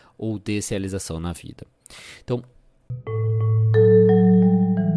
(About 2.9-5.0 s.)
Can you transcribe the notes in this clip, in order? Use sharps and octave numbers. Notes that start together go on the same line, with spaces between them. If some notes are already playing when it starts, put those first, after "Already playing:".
Already playing: B2
A2
A2
F#3 A4
F#3
G3
E3